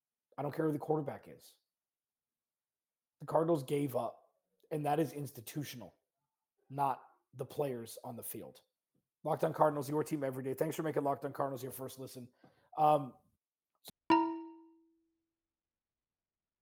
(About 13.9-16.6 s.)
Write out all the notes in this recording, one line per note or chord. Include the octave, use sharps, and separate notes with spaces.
E4 A#5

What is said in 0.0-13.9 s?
I don't care who the quarterback is. The Cardinals gave up, and that is institutional, not the players on the field. Locked on Cardinals, your team every day. Thanks for making Locked on Cardinals your first listen. Um, it's